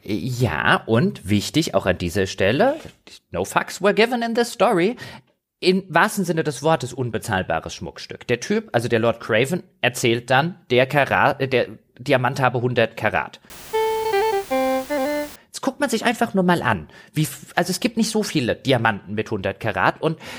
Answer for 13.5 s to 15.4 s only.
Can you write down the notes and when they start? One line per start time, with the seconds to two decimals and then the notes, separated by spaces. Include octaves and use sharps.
13.74 A4
14.05 A4
14.12 G4
14.21 A4
14.32 G4
14.51 C4
14.90 D4
14.98 C4
15.05 D4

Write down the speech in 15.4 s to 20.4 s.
Jetzt guckt man sich einfach nur mal an. Wie, also es gibt nicht so viele Diamanten mit 100 Karat und